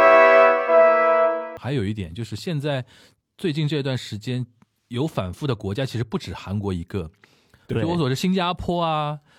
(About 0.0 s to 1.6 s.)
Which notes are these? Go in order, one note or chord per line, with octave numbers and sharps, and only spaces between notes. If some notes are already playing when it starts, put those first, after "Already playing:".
Already playing: B3 E4 G4 C#5 E5
A#3 E4 B4 E5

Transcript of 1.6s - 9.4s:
还有一点就是，现在最近这段时间有反复的国家，其实不止韩国一个。对据我所知，新加坡啊、